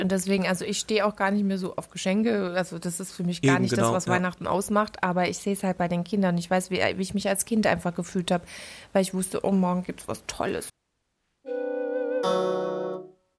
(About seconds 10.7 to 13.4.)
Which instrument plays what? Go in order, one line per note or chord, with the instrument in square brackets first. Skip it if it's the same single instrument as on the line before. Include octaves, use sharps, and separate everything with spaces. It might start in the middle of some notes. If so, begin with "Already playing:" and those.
[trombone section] C4 D4 [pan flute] B4
[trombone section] D#3 F4 F#4 [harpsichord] F#3 A3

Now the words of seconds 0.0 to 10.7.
Und deswegen, also ich stehe auch gar nicht mehr so auf Geschenke. Also das ist für mich gar Eben, nicht genau, das, was ja. Weihnachten ausmacht. Aber ich sehe es halt bei den Kindern. Ich weiß, wie, wie ich mich als Kind einfach gefühlt habe, weil ich wusste, oh, morgen gibt's was Tolles